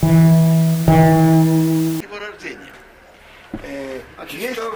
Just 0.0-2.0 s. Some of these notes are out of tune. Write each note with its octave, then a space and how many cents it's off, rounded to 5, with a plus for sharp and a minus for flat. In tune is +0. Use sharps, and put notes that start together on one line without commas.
E3 -20
E3 -40